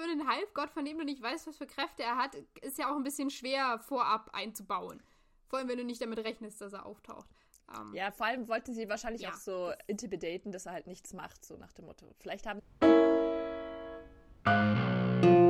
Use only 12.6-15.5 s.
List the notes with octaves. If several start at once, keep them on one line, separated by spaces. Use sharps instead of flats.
A#3 C#4 E4
G#2 F5 D6 F#6
B1
F3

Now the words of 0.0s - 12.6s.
einen Halbgott, von dem du nicht weißt, was für Kräfte er hat, ist ja auch ein bisschen schwer vorab einzubauen. Vor allem, wenn du nicht damit rechnest, dass er auftaucht. Um, ähm, ja, vor allem wollten sie wahrscheinlich ja. auch so intimidaten, dass er halt nichts macht, so nach dem Motto. Vielleicht haben